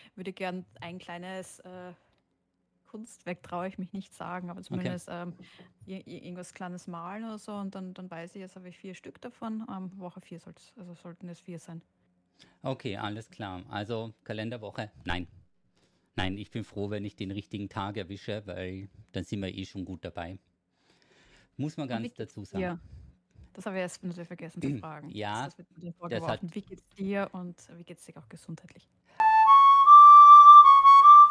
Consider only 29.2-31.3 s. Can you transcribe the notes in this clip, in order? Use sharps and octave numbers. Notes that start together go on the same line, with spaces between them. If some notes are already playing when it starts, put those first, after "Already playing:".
Already playing: A5
C#6
D6
C#6
C#6
D6